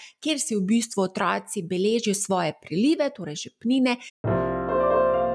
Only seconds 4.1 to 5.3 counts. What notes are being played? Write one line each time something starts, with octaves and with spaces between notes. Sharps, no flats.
C2 C3 F3
C5
D5
C5
F5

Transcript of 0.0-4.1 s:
kjer si v bistvu otroci beležijo svoje prilive, torej žepnine